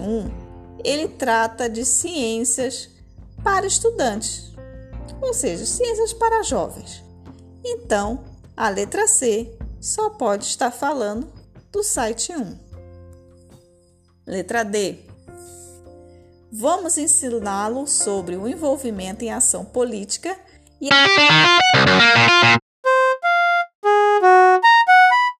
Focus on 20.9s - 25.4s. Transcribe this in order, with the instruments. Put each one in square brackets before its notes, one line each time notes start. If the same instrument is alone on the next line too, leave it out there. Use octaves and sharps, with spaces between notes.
[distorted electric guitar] C#4
G4
D4
D#3
F4
F#5
C2
F#2
A#3
A#2
F4
A#2
[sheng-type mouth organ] C5
F5
G#4
F#4
A#5
F#5
B5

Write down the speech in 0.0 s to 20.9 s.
1 ele trata de ciências para estudantes, ou seja, ciências para jovens. Então, a letra C só pode estar falando do site 1. Letra D. Vamos ensiná-lo sobre o envolvimento em ação política e